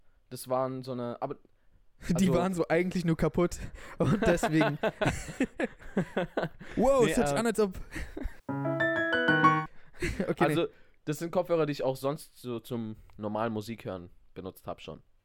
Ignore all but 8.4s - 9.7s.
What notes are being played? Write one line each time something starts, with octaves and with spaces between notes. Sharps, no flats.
C#3
E4
E4 A6
E4 G#6
B3 F#6
D#3 F#6
D#3 C#6